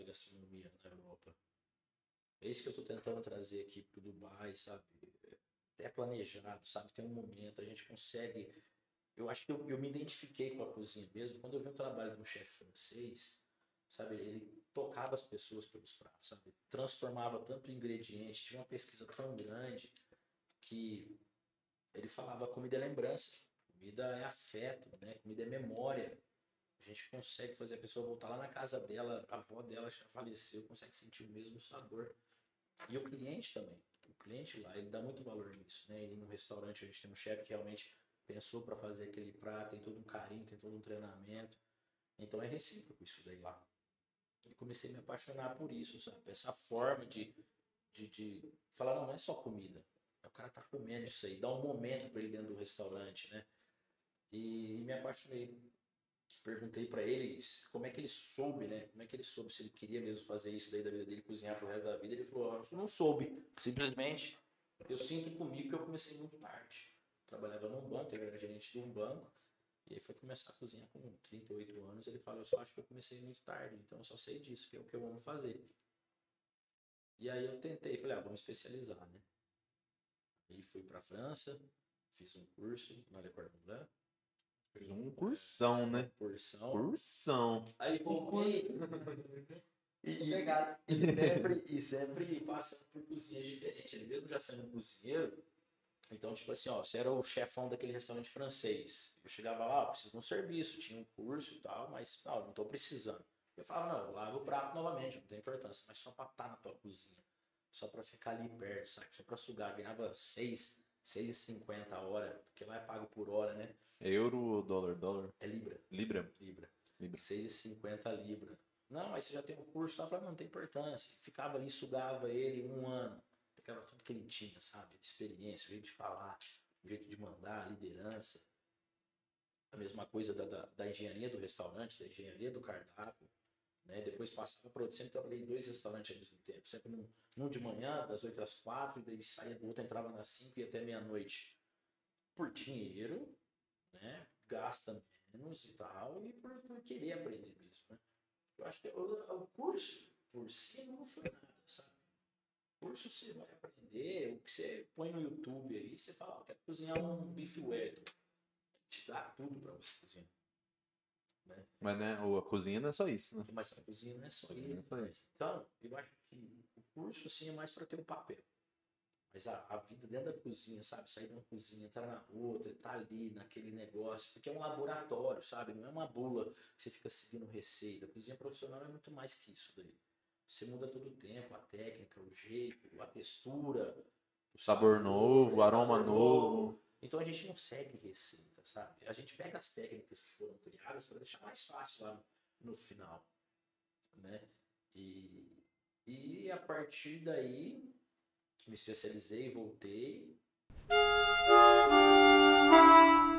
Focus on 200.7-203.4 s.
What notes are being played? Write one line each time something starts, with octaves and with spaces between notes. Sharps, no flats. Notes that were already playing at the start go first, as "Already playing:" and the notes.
G#4 F5
F4 G#4 D5 D#6
D4 G4 F5 G5
E4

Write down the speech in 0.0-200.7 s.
a gastronomia na Europa. É isso que eu tô tentando trazer aqui pro Dubai, sabe? Até planejado, sabe? Tem um momento, a gente consegue eu acho que eu, eu, me identifiquei com a cozinha mesmo quando eu vi o trabalho de um chefe francês, sabe? Ele tocava as pessoas pelos pratos, sabe? Transformava tanto ingrediente, tinha uma pesquisa tão grande que ele falava comida é lembrança, comida é afeto, né? Comida é memória. A gente consegue fazer a pessoa voltar lá na casa dela, a avó dela já faleceu, consegue sentir o mesmo sabor. E o cliente também. O cliente lá, ele dá muito valor nisso, né? E no restaurante a gente tem um chefe que realmente pensou para fazer aquele prato, tem todo um carinho, tem todo um treinamento. Então é recíproco isso daí lá. E comecei a me apaixonar por isso, sabe? Essa forma de, de, de falar, não, não é só comida. O cara tá comendo isso aí, dá um momento para ele dentro do restaurante, né? E, me apaixonei. Perguntei para ele como é que ele soube, né? Como é que ele soube se ele queria mesmo fazer isso daí da vida dele, cozinhar pro resto da vida. Ele falou, eu não soube. Simplesmente, eu sinto comigo que eu comecei muito tarde trabalhava num banco, era gerente de um banco, e aí foi começar a cozinhar com 38 anos. Ele falou: Eu só acho que eu comecei muito tarde, então eu só sei disso, que é o que eu amo fazer. E aí eu tentei, falei: Ah, vamos especializar, né? E fui para França, fiz um curso na Le Cordon Bleu. Fez um cursão, né? Cursão. Cursão. Aí voltei. E, e, e, sempre, e sempre passando por cozinhas diferentes. Ele mesmo já sendo cozinheiro, então, tipo assim, ó, você era o chefão daquele restaurante francês. Eu chegava lá, preciso de um serviço, tinha um curso e tal, mas não, não tô precisando. Eu falava, não, eu lavo o prato novamente, não tem importância, mas só pra estar tá na tua cozinha. Só pra ficar ali perto, sabe? Só pra sugar. Ganhava 6, 6,50 a hora, porque lá é pago por hora, né? Euro ou dólar? Dólar? É Libra. Libra? Libra. Libra. 6,50 Libra. Não, mas você já tem um curso, tá? Eu falava, não, não tem importância. Ficava ali, sugava ele um ano pegava tudo que ele tinha, sabe? De experiência, o jeito de falar, o jeito de mandar, a liderança. A mesma coisa da, da, da engenharia do restaurante, da engenharia do cardápio. Né? Depois passava para outro, sempre trabalhei em dois restaurantes ao mesmo tempo. Sempre num, num de manhã, das 8 às 4, e daí saía do outro, entrava nas 5 e até meia-noite. Por dinheiro, né? Gasta menos e tal, e por, por querer aprender mesmo. Né? Eu acho que o, o curso por si não foi nada, sabe? curso você vai aprender, o que você põe no YouTube aí, você fala, quero cozinhar um bife Wellington. Te dá tudo para você cozinhar. Né? Mas né, a cozinha não é só isso, né? Mas a cozinha não é só isso. É isso. Então, eu acho que o curso assim é mais para ter um papel. Mas a, a, vida dentro da cozinha, sabe? Sair de uma cozinha, entrar na outra, estar tá ali naquele negócio, porque é um laboratório, sabe? Não é uma bula que você fica seguindo receita. A cozinha profissional é muito mais que isso daí. Você muda todo o tempo, a técnica, o jeito, a textura. O sabor, sabor novo, o aroma novo. novo. Então a gente não segue receita, sabe? A gente pega as técnicas que foram criadas para deixar mais fácil lá no, final, né? E, e a partir daí me especializei, voltei,